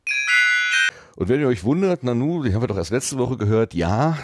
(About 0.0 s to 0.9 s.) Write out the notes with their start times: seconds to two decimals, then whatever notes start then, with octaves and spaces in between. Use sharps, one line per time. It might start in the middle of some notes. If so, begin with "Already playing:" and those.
0.07 G#6 D7 D#7
0.27 E6 F#6 B6 C7 F7
0.47 B6
0.71 F#6 G6 A#6 D#7 E7 G7